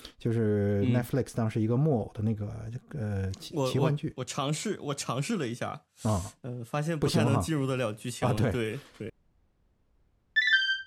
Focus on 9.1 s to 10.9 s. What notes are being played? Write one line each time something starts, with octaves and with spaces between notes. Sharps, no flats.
A6
B6
A6
G6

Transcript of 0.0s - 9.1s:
就是嗯 Netflix 当时一个木偶的那个 呃奇我奇幻剧。我我尝试我尝试了一下，啊，呃，发现不太能进入得了剧情。啊对。对对。